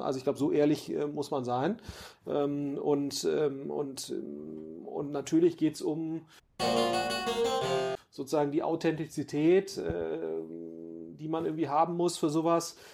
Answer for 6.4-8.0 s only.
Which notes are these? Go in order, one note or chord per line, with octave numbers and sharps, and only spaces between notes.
A#2 F3 F#4
F4
F#4
F#4
A#3
C4
C3 F3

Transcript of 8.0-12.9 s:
sozusagen die Authentizität, äh, die man irgendwie haben muss für sowas,